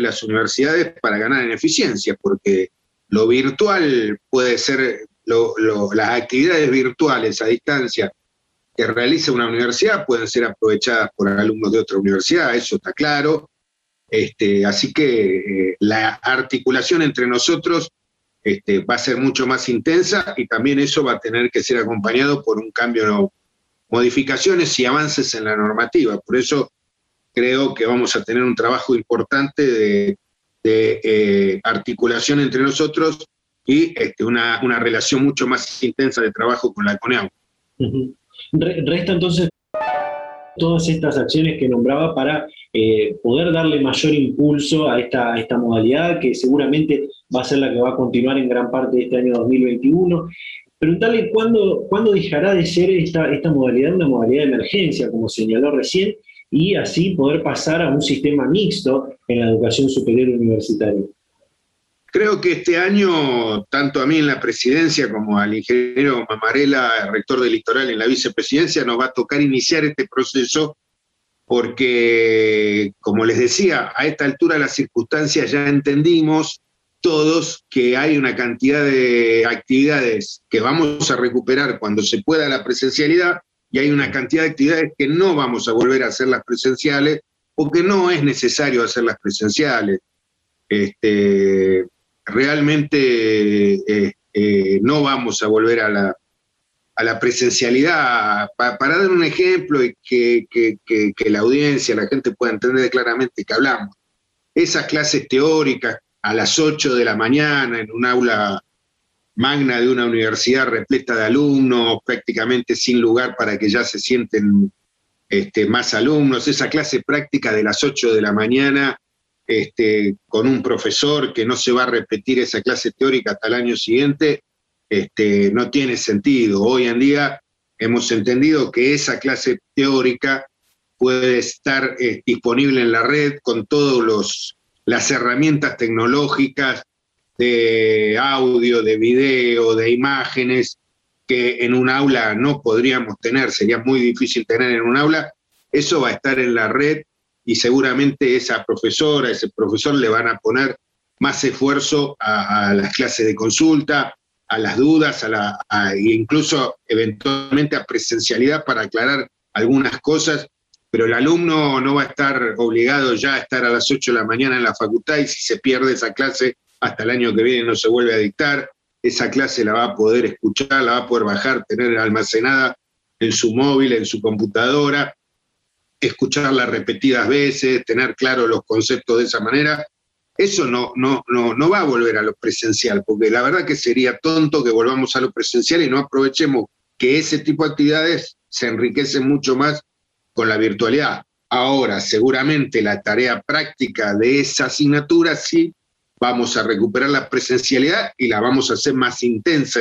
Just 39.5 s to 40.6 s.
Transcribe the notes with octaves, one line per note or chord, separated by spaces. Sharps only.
D#5
A5
F#5
D5
G5